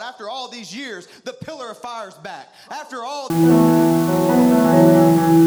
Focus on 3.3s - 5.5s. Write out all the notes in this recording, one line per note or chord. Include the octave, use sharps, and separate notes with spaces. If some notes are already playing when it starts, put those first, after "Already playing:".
Already playing: E3
B3
A3
E3
F#3
B3
A3
E3
F#3
E3
E3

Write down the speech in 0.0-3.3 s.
after all these years. The pillar of fire's back. After all